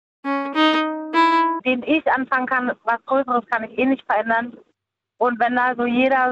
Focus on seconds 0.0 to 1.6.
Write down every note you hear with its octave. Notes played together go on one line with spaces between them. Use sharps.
C#4
D#4
E4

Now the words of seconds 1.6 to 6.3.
denen ich anfangen kann, was Größeres kann ich eh nicht verändern. Und wenn da so jeder